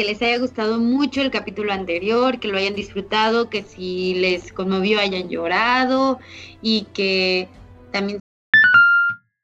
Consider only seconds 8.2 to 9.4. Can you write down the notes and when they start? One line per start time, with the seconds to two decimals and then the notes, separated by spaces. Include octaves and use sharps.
8.54 A6
8.64 F#6
8.74 F6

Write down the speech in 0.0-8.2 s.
les haya gustado mucho el capítulo anterior, que lo hayan disfrutado, que si les conmovió hayan llorado y que también